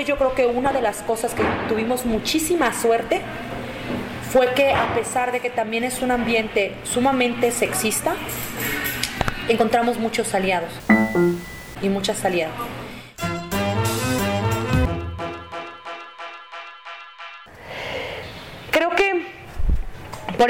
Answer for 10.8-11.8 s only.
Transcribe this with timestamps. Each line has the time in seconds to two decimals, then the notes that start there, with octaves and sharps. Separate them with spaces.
10.89 A2 B6
11.15 F3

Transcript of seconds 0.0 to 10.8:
yo creo que una de las cosas que tuvimos muchísima suerte fue que a pesar de que también es un ambiente sumamente sexista, encontramos muchos aliados